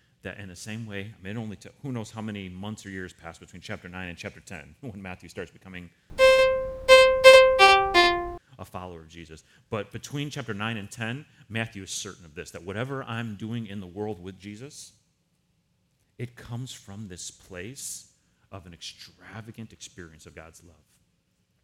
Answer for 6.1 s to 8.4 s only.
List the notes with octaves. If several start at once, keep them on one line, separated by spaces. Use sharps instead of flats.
C5
C5
C5
G4
F4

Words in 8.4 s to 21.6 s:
a follower of Jesus. But between chapter 9 and 10, Matthew is certain of this that whatever I'm doing in the world with Jesus, it comes from this place of an extravagant experience of God's love.